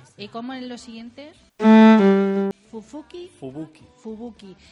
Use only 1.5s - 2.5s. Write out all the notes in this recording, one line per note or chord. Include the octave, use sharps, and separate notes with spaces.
A3
G3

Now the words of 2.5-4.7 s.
Fufuki, Fubuki. Fubuki,